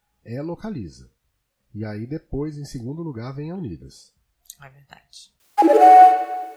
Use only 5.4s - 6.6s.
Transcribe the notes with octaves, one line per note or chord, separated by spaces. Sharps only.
G#5
E4
D5
A4
F#5